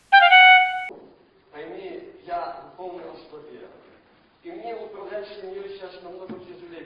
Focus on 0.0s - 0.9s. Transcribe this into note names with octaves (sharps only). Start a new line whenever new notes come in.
G5
F5
F#5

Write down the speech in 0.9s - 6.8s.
пойми, я духовно ослабел. И мне управлять семьей сейчас намного тяжелее.